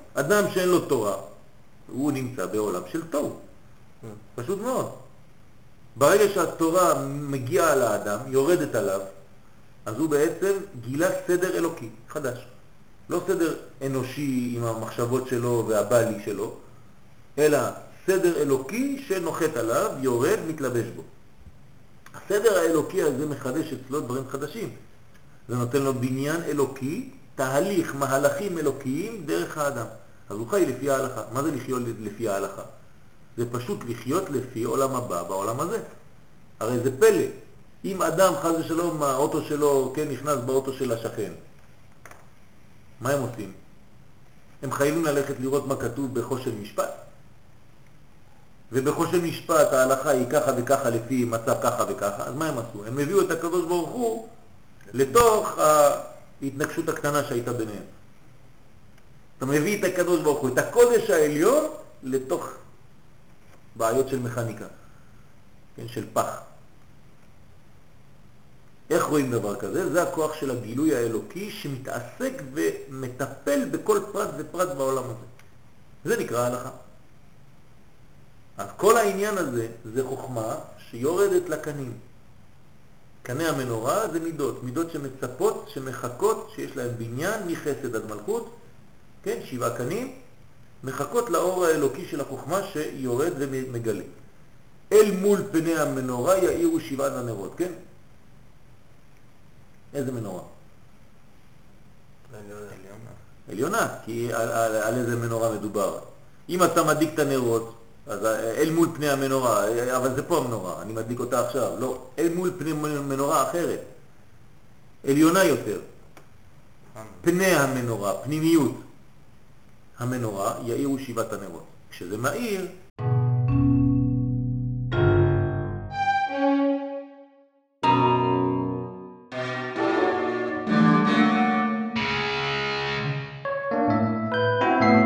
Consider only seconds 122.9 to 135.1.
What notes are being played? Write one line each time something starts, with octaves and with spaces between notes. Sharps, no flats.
G#2 B2 D3
D#1 B3 C#4
G1 G#2 C#3 F4 A#5 A#6
G5
C#4
F#2 B2 A#5
B2
A#2 E4 G4 A4
D#4 F#4 C#5
G2 D3 E3 G3 A3
D3 F#3 A3 A#3
C#3 G#3
C#5
A#3 D4
A2 E5
B4 G6
C4 E4 F#4
A2 B3 E5 C7